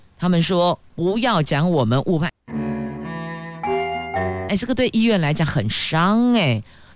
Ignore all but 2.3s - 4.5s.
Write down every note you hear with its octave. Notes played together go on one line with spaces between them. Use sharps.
D2 C#3
E3
E2 G4 F5 G#5
F#2 E5 G5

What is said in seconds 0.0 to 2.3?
他们说不要讲我们误判。